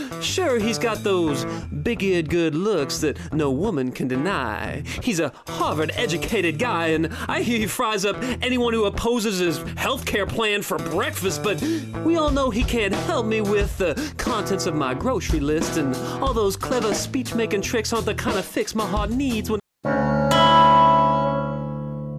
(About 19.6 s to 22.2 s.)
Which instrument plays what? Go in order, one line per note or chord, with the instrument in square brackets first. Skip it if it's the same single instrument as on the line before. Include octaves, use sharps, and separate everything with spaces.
[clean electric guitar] D2 [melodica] C#4
[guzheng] E4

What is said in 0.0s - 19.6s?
sure, he's got those big eared good looks that no woman can deny. He's a Harvard educated guy, and I hear he fries up anyone who opposes his healthcare plan for breakfast, but we all know he can't help me with the contents of my grocery list, and all those clever speech making tricks aren't the kind of fix my heart needs when